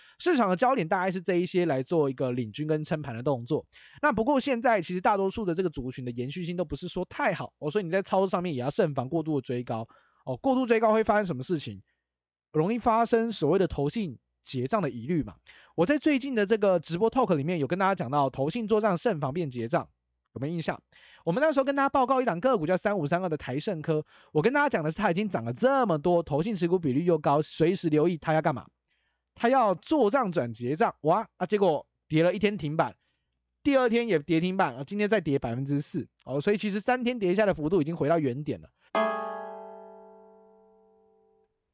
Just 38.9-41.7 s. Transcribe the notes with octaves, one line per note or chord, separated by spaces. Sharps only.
G3 A3 G#4